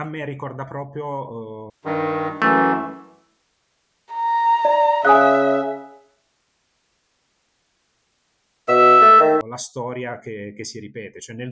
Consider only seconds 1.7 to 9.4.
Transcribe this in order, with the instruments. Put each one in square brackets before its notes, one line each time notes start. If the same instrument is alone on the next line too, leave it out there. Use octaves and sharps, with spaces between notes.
[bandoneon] G2 D#3
[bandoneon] F#2 E3 [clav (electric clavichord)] A3
[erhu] A#5
[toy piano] D5
[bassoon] C#3 [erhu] E5 [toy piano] F5 [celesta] G#5 D#6 F#6
[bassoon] B2 [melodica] E5 E6
[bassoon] A3
D#3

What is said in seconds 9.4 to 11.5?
uh, la storia che, che, si ripete, cioè nel